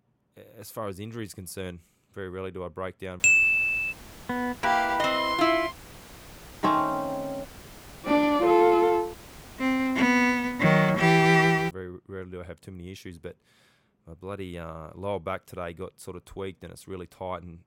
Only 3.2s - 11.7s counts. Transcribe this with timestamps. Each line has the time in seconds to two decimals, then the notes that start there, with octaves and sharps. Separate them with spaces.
3.24 E7
4.29 B3
4.63 A#3 E4 G4 B4 F5
5.00 C4 D#5 C6
5.38 E4 F4
6.63 D#3 A3 C4 C#4
8.06 D4 D5
8.42 F4 A4
9.59 C4
9.96 B3
10.60 D#3 F#3
10.97 E3 G4